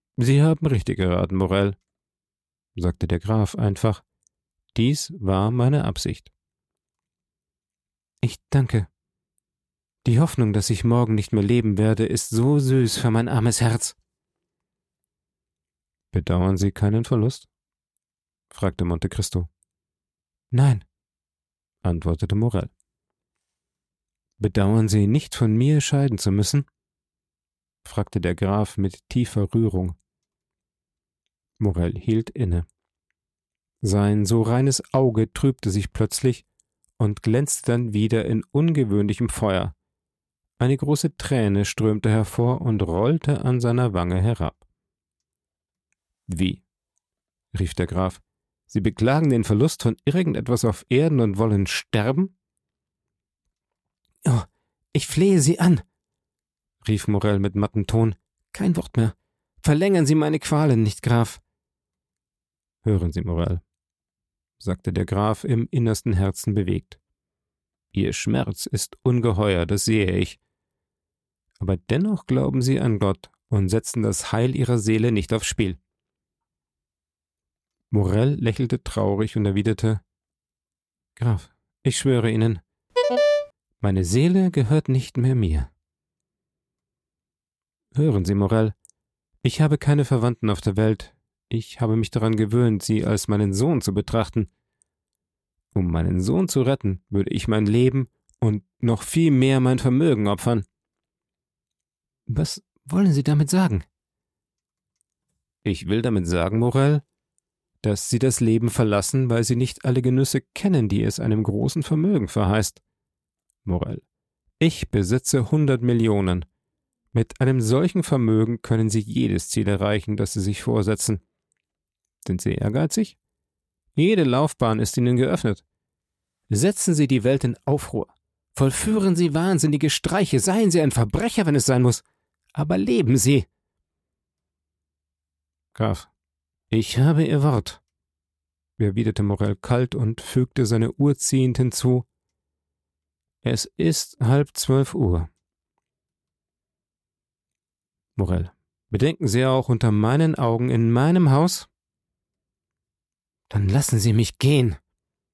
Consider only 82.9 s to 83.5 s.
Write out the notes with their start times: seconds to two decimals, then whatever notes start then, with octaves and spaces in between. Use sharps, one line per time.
82.97 B4
83.03 D5
83.10 B3
83.17 D5